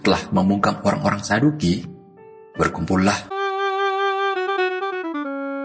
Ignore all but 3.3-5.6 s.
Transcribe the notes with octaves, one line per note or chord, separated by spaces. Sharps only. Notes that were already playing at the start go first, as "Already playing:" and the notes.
Already playing: G4
F#4
G4
F#4
F#4
G4
F#4
E4
D4
C#4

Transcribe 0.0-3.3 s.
telah membungkam orang-orang Saduki, berkumpullah